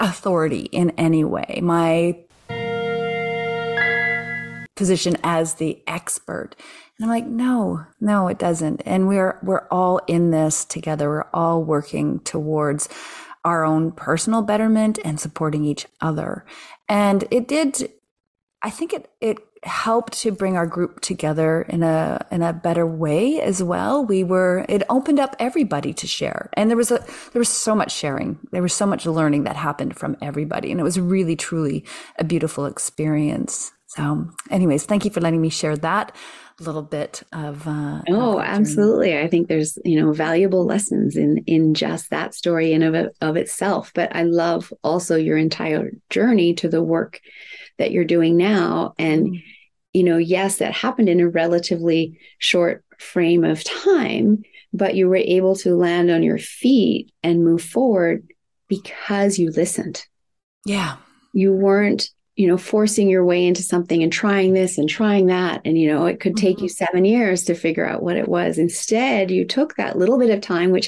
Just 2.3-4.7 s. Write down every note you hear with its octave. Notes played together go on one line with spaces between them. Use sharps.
A#2 E3 G3 A#4 F5
G#6 B6